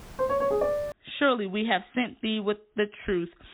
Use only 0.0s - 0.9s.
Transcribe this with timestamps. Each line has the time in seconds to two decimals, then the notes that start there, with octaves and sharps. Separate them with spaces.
0.19 C5
0.29 C#5
0.40 C#5
0.51 G#4
0.61 D5